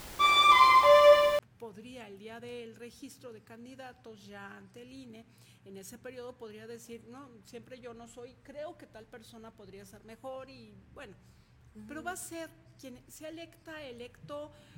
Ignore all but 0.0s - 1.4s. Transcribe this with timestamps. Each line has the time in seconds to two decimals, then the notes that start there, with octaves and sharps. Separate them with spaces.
0.21 D6
0.54 C6
0.86 D5